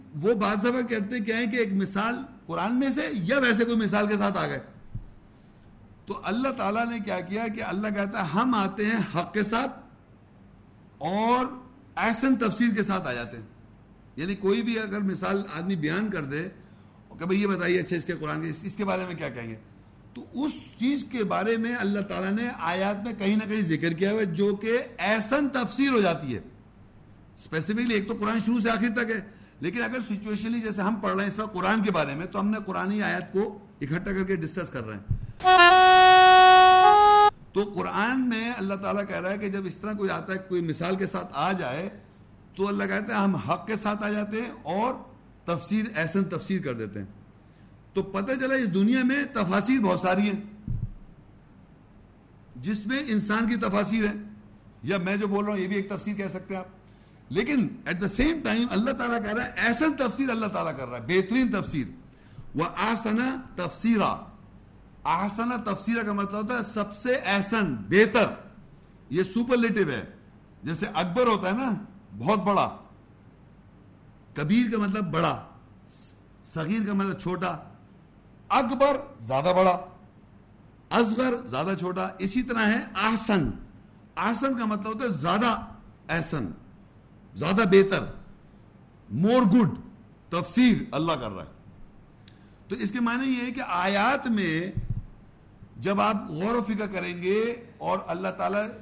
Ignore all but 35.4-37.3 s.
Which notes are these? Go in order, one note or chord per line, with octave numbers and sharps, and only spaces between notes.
F#4
F4
F#4
G#4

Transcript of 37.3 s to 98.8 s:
تو قرآن میں اللہ تعالیٰ کہہ رہا ہے کہ جب اس طرح کوئی آتا ہے، کوئی مثال کے ساتھ آ جائے، تو اللہ کہتا ہے ہم حق کے ساتھ آ جاتے ہیں اور تفسیر ایسن تفسیر کر دیتے ہیں۔ تو پتہ چلا اس دنیا میں تفاصیر بہت ساری ہیں۔ جس میں انسان کی تفاصیر ہے یا میں جو بول رہا ہوں، یہ بھی ایک تفسیر کہہ سکتے ہیں آپ۔ لیکن ایٹ دا سیم ٹائم اللہ تعالیٰ کہہ رہا ہے ایسن تفسیر اللہ تعالیٰ کر رہا ہے، بہترین تفسیر۔ وہ آسنا تفسیرہ آسنا تفسیرہ کا مطلب ہوتا ہے سب سے احسن، بہتر۔ یہ سپرلیٹو ہے۔ جیسے اکبر ہوتا ہے نا، بہت بڑا۔ کبیر کا مطلب بڑا، صغیر کا مطلب چھوٹا، اکبر زیادہ بڑا، اصغر زیادہ چھوٹا، اسی طرح ہے آسن آسن کا مطلب ہوتا ہے زیادہ احسن، زیادہ بہتر، مور گڈ، تفسیر اللہ کر رہا ہے۔ تو اس کے معنی یہ ہے کہ آیات میں جب آپ غور و فکر کریں گے اور اللہ تعالیٰ